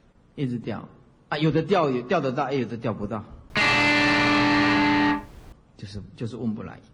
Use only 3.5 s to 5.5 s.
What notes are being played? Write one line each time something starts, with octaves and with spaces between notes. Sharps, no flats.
G#3 D4